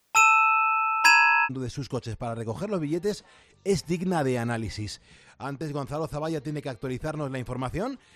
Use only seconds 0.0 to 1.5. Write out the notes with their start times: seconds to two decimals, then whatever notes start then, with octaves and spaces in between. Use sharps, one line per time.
0.15 A5 E6 D#7 E7
1.04 A#5 B5 G#6 D#7 E7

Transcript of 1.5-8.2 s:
de sus coches para recoger los billetes es digna de análisis. Antes Gonzalo Zavalla tiene que actualizarnos la información